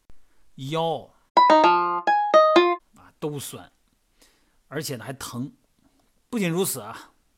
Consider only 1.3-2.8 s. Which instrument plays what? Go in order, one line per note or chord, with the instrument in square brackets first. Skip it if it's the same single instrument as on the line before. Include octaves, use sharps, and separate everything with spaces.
[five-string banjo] B5
D#4
F3
G#5
D#5
F4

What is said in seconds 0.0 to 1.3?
腰